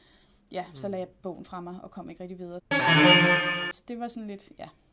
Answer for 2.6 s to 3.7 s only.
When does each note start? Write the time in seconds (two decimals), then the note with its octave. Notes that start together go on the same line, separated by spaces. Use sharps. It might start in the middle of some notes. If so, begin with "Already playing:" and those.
2.71 C#4
2.79 B2
2.87 E3
2.95 D3
3.03 F3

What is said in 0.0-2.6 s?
ja, så lagde jeg bogen fra mig og kom ikke rigtig videre.